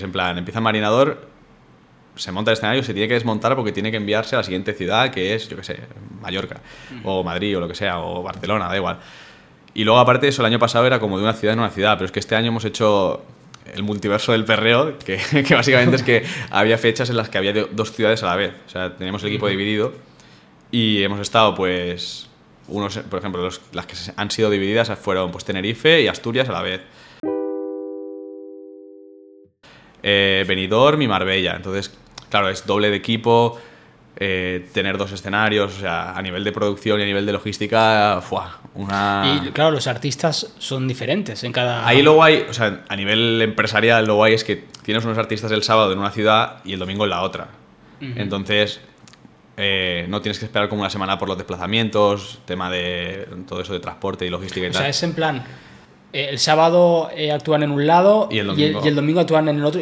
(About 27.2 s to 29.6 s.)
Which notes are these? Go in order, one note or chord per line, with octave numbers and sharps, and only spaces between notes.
D#4 G4 B4